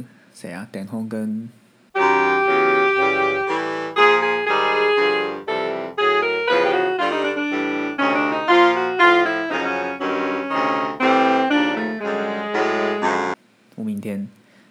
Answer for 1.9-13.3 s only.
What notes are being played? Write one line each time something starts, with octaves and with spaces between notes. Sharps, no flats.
F#2 D#3 F#3 G4
E2 C#3 F#3
F#2 C#3 E3 G3
A2 E3 G3
A#2 F3 G#4
G#4
G#2 D#3 G3 G#4
G2 D3 F3
F2 C3 E3 G3 A4
A2 F#3 G#4
A#4
E2 C#3 F3 B4
G4
F#4
G2 D3 G3 F4
D#4
D4
D4
A2 E3 G3
D2 C3 D#3 C#4
D4
D#4
A#2 F3 F4
F#4
A2 F3 F4
E4
F#2 C#3 F3 D#4
C#4
C#4
G2 D#3 F#3 C#4
D2 C3 D#3
A2 E3 G3 C4
D#2 C#3 F3 D4
A3
F#2 D3 G3 G#3
A2 F#3
F#2 D3 F3